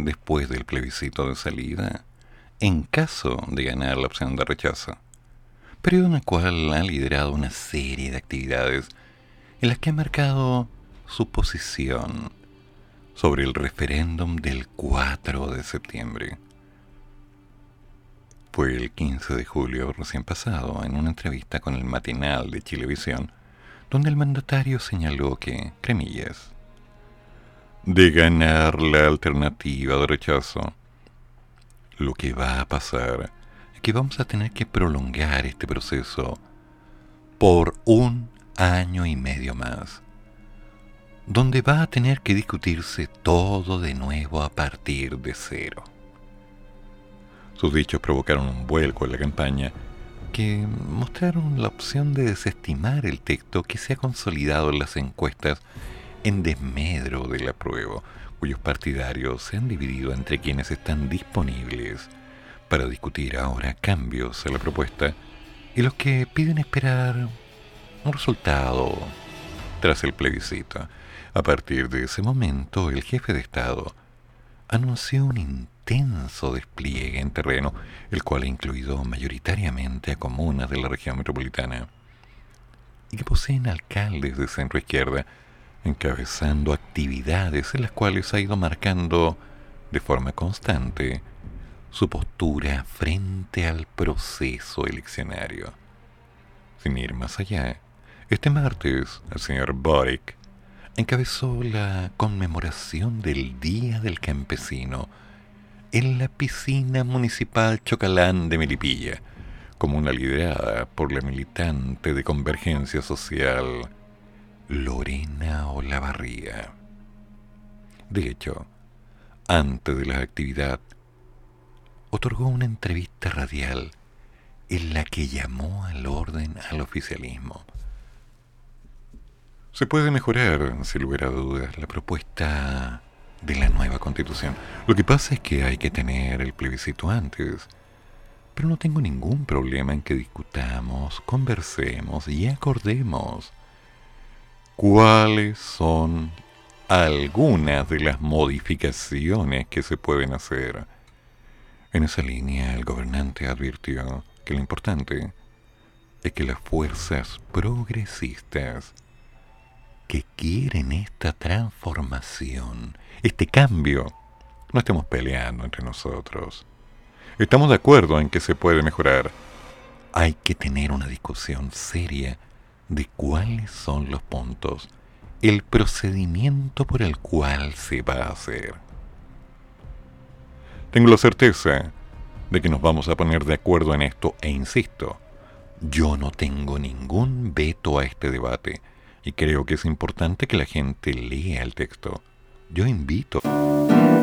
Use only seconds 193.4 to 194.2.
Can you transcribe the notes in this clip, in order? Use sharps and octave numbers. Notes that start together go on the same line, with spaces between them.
D2 D4
E3 F3 G3 A#3 B3 D4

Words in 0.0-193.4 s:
después del plebiscito de salida en caso de ganar la opción de rechazo, periodo en el cual ha liderado una serie de actividades en las que ha marcado su posición sobre el referéndum del 4 de septiembre. Fue el 15 de julio recién pasado en una entrevista con el matinal de Chilevisión, donde el mandatario señaló que, cremillas, de ganar la alternativa de rechazo, lo que va a pasar es que vamos a tener que prolongar este proceso por un año y medio más, donde va a tener que discutirse todo de nuevo a partir de cero. Sus dichos provocaron un vuelco en la campaña que mostraron la opción de desestimar el texto que se ha consolidado en las encuestas en desmedro del apruebo, cuyos partidarios se han dividido entre quienes están disponibles para discutir ahora cambios a la propuesta y los que piden esperar un resultado tras el plebiscito. A partir de ese momento, el jefe de Estado anunció un intenso despliegue en terreno, el cual ha incluido mayoritariamente a comunas de la región metropolitana y que poseen alcaldes de centro izquierda, encabezando actividades en las cuales ha ido marcando de forma constante su postura frente al proceso eleccionario. Sin ir más allá, este martes el señor Boric encabezó la conmemoración del Día del Campesino en la piscina municipal Chocalán de Melipilla, como una liderada por la militante de Convergencia Social Lorena Olavarría. De hecho, antes de la actividad, otorgó una entrevista radial en la que llamó al orden al oficialismo. Se puede mejorar, sin lugar a dudas, la propuesta de la nueva constitución. Lo que pasa es que hay que tener el plebiscito antes. Pero no tengo ningún problema en que discutamos, conversemos y acordemos cuáles son algunas de las modificaciones que se pueden hacer. En esa línea, el gobernante advirtió que lo importante es que las fuerzas progresistas que quieren esta transformación, este cambio, no estemos peleando entre nosotros. Estamos de acuerdo en que se puede mejorar. Hay que tener una discusión seria de cuáles son los puntos, el procedimiento por el cual se va a hacer. Tengo la certeza de que nos vamos a poner de acuerdo en esto e insisto, yo no tengo ningún veto a este debate y creo que es importante que la gente lea el texto. Yo invito